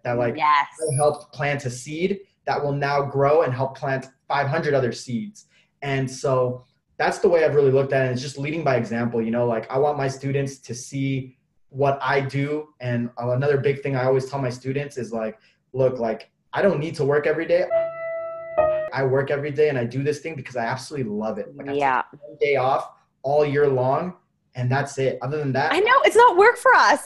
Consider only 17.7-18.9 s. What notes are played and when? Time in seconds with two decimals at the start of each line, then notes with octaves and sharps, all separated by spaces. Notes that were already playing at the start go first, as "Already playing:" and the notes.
Already playing: E5
18.58 D#5